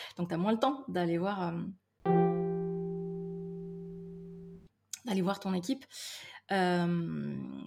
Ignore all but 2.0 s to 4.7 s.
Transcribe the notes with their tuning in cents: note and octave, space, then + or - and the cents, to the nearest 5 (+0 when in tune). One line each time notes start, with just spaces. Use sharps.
F3 -30 G4 +0